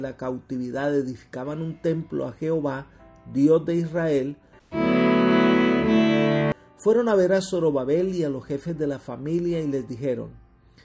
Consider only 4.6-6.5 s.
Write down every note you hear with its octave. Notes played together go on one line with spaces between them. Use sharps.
D2 D3 F#3 B3 E4
E4
D2 D3 A3 E4